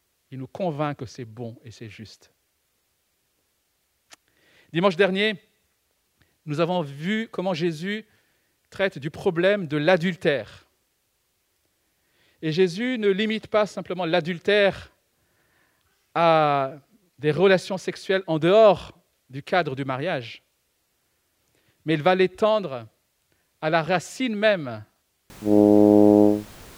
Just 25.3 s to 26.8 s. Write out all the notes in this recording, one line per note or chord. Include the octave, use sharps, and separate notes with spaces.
G#2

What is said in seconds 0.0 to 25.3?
il nous convainc que c'est bon et c'est juste. Dimanche dernier, nous avons vu comment Jésus traite du problème de l'adultère. Et Jésus ne limite pas simplement l'adultère à des relations sexuelles en dehors du cadre du mariage, mais il va l'étendre à la racine même